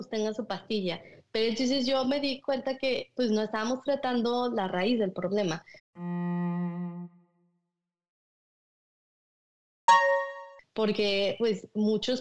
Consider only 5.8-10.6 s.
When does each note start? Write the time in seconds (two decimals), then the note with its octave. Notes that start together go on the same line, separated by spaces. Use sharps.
5.97 F3
9.88 C#5 A#5